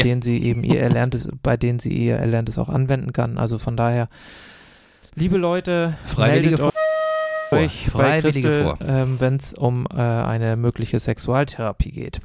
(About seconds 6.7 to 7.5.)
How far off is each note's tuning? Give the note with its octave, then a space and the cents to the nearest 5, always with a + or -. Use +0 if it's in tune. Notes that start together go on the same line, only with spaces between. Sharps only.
D#5 +20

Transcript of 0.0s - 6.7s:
denen sie eben ihr Erlerntes, bei denen sie ihr Erlerntes auch anwenden kann. Also von daher Liebe Leute, Freiwillige meldet vor.